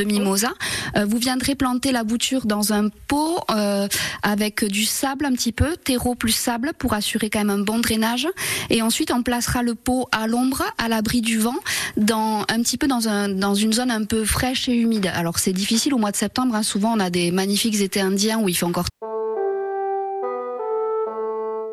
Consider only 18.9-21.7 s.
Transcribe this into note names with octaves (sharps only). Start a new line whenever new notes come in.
A3
G4
B3
A4
A3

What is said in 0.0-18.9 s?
mimosa. Euh, vous viendrez planter la bouture dans un pot euh, avec du sable un petit peu, terreau plus sable pour assurer quand même un bon drainage. Et ensuite on placera le pot à l'ombre, à l'abri du vent, dans un petit peu dans un dans une zone un peu fraîche et humide. Alors c'est difficile au mois de septembre. hein. Souvent on a des magnifiques étés indiens où il fait encore